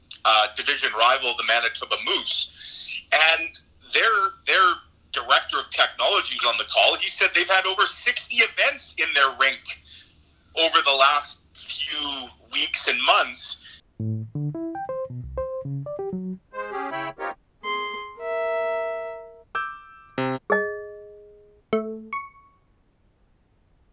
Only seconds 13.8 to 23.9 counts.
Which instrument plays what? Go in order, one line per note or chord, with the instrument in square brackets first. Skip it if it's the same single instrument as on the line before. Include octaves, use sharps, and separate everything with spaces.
[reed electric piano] A2
D3
E4
G5
C5
B2
C2
C5
C#3
D5
G4
F#3
[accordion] G#3 C5
C#4 G4 G#4
C#3 E4 C#5 E5 G5 B5
C4 D#4 F4 G4 A#4 C#5
[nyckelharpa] G#4 C6
A#4 E5
[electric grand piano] D6 E6 G6
C3
[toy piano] G#4 D#5
[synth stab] A3
C#6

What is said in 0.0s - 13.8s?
uh, division rival, the Manitoba Moose. And their their director of technology was on the call. He said they've had over 60 events in their rink over the last few weeks and months,